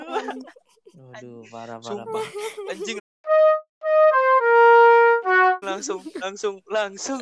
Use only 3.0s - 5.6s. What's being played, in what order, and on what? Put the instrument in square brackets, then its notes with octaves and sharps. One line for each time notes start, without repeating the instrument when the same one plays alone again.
[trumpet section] D#5
D#5
C5
A#4
F#4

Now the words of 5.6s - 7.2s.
langsung, langsung, langsung